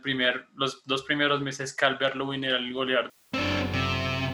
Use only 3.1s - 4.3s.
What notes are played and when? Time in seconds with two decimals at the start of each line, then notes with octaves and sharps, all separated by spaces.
3.34 F#1 C4 D4
3.73 C3